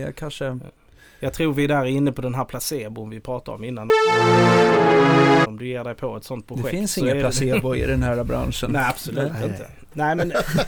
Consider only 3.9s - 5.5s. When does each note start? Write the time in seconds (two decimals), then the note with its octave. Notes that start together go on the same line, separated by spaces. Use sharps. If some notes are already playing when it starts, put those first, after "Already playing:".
Already playing: A4
4.04 A#2 F3
4.60 C#3 E3 G#4
4.88 G#4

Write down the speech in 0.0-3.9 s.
är kanske... Jag tror vi är där inne på den här placebon vi pratade om innan.